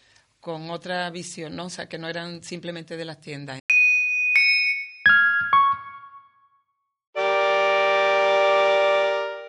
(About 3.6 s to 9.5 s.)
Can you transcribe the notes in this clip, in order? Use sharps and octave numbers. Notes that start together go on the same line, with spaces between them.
D#7
C#7
F6 G#6
C#6
G4 A#4 D5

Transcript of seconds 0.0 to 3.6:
con otra visión, ¿no? O sea, que no eran simplemente de las tiendas.